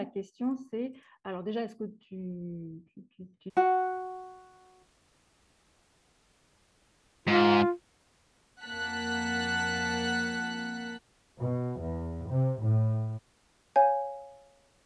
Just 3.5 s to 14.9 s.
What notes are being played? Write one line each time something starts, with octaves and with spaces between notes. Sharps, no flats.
F#4 F#5
G#2 F4
F2 A#3 F#5 A5 F#6 B6
B2
E2
C3
A2
C#5 F5 G#5 G6